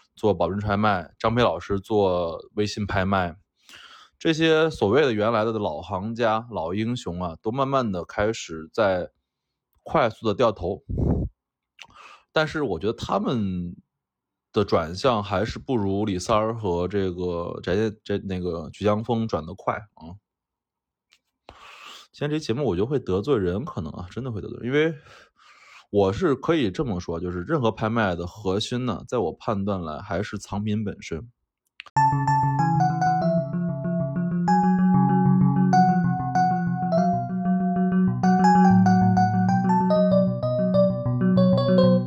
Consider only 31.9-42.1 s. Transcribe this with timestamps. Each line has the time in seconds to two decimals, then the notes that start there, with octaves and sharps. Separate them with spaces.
31.96 C#3 A5
32.12 C#3
32.27 C#3 A5
32.43 C#3
32.59 E3 G#5
32.75 C#3 F#5
32.90 E3
33.01 E3 F#5
33.21 F3 E5
33.38 C#3
33.53 F3
33.69 C#3
33.84 F3
34.00 C#3
34.16 F3
34.31 F3
34.48 F#3 G#5
34.63 F#3
34.79 F#3
34.94 C#3
35.09 F#3
35.26 C#3
35.41 C#3
35.56 F#3
35.73 F3 F#5
35.89 F3
36.04 C3
36.20 C3
36.35 F3 F#5
36.51 F3
36.67 C3
36.82 F3
36.92 E5
36.97 F#3 F5
37.13 B2
37.29 F#3
37.45 F#3
37.60 F#3
37.76 F#3
37.92 F#3
38.07 B2
38.23 F#3 F#5
38.39 F#3 G#5
38.55 F#3
38.64 G5
38.70 A2
38.86 F#3 F#5
39.01 A2
39.17 A2 F#5
39.34 F#3
39.49 B2 G5
39.64 F#3 A5
39.80 F#3
39.90 D#5
39.96 F#3
40.11 B2 D5
40.27 B2
40.43 B2 D#5
40.59 F#3
40.74 B2 D5
40.90 B2
41.06 B2
41.21 F#3
41.36 B2 C#5
41.53 B2 C#5
41.68 F#3
41.78 C5
41.83 B2